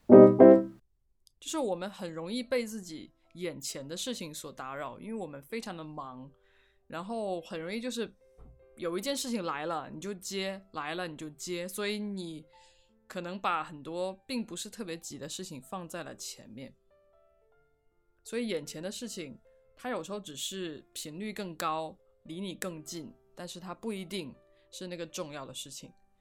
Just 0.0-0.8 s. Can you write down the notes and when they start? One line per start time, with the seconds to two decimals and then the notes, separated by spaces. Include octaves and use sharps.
0.09 B2 G3 C4 D#4 G4
0.39 G3 C4 E4